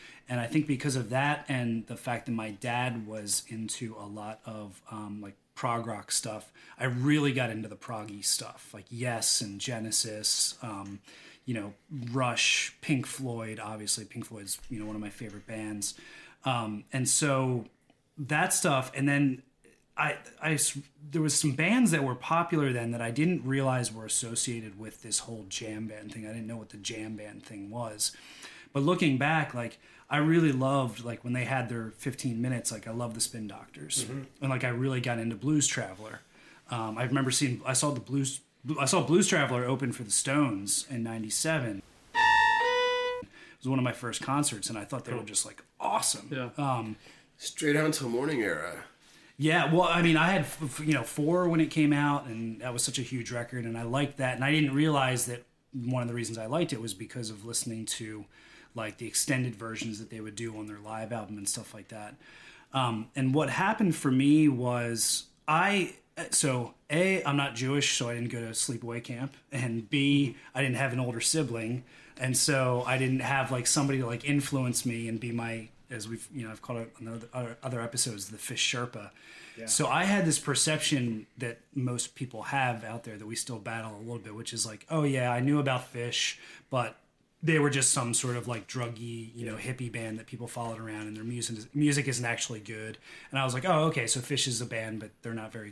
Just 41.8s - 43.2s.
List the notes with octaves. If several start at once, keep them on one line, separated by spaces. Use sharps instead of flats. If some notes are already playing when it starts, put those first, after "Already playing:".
A5 A#5
B4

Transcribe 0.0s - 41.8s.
And I think because of that and the fact that my dad was into a lot of um, like prog rock stuff, I really got into the proggy stuff, like Yes and Genesis, um, you know, Rush, Pink Floyd. Obviously, Pink Floyd's you know one of my favorite bands, um, and so that stuff. And then I, I s- there was some bands that were popular then that I didn't realize were associated with this whole jam band thing. I didn't know what the jam band thing was. But looking back, like I really loved like when they had their 15 minutes. Like I love the Spin Doctors, and like I really got into Blues Traveler. Um, I remember seeing I saw the Blues I saw Blues Traveler open for the Stones in '97.